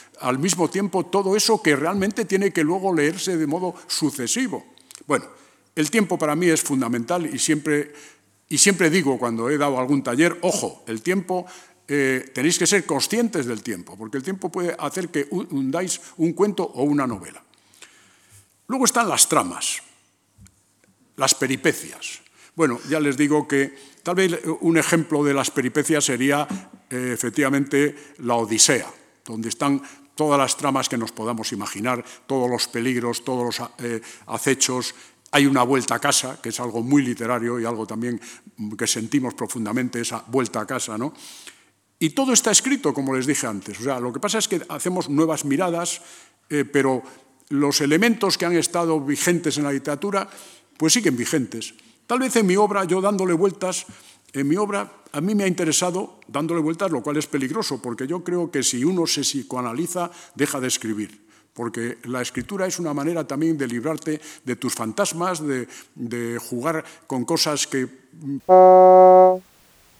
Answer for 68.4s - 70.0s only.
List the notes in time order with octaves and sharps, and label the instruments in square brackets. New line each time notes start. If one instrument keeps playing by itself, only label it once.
[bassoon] F#3